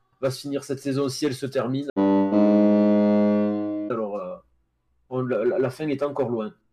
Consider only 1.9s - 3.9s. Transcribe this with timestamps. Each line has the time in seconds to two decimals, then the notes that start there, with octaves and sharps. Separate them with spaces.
1.96 G2
2.32 G#2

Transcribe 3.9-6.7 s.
Alors, euh, on- la, fin est encore loin.